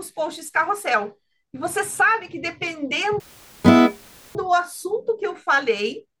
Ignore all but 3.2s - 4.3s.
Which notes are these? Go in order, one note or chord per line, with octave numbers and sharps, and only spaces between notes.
G#3 B3 E4